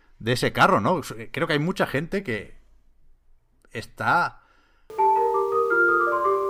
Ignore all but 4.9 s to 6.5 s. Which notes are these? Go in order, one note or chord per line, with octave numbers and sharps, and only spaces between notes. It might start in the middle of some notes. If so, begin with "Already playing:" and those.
Already playing: A4
G4 A5
A#4 A#5
G4 D6
A#4 D#6
F4 F6
A4 D#6
D6
D5
C6
G4 D6